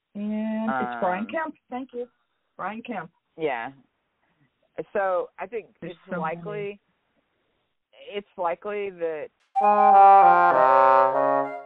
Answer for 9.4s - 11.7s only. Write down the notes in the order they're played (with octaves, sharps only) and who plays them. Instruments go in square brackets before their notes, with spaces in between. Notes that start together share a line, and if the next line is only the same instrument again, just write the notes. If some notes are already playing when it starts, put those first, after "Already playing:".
[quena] G5
[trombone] G#3 [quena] G#5
[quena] G5
[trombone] G3
F3
[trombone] C3 [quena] D#5
[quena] C#5
[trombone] C#3 [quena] D#5
[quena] F5